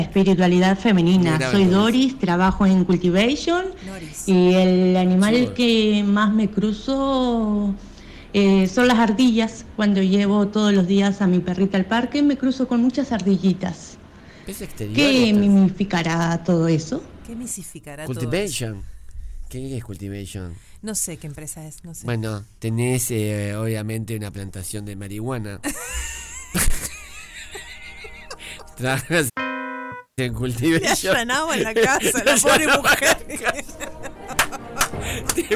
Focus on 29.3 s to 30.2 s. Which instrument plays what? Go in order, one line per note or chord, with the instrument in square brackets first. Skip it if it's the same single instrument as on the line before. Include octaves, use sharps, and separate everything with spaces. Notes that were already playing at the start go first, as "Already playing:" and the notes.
[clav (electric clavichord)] C4 D#5 [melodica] B4